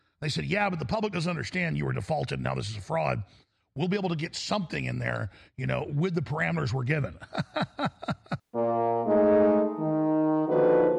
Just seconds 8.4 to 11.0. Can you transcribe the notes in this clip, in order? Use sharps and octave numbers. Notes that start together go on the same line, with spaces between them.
A#2 A#3
G#3 A3 D#4
D#3
D3 F3 A#3 D#4 F#4 B4